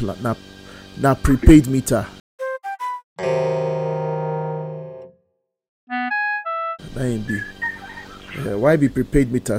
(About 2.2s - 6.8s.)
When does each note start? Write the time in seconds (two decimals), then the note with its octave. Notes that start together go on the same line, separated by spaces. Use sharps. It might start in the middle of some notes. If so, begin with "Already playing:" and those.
2.40 C5
2.64 G5
2.80 B5
3.19 F#2 C3 D#3
5.90 B3
6.11 G#5
6.46 E5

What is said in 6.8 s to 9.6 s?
na. Uh, why be prepared meter?